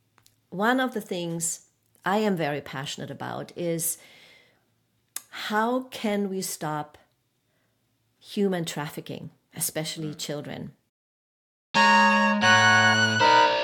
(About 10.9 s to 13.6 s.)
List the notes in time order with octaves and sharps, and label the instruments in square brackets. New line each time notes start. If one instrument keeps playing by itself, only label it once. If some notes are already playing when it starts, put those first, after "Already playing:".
[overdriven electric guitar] G#3 [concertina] C#5 [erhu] A#5
[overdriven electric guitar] A2 [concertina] C#5 F#5 A#5 [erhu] F#6
[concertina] D#4 A#4 B5 [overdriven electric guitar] C5 D5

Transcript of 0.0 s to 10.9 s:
one of the things I am very passionate about is how can we stop human trafficking, especially children?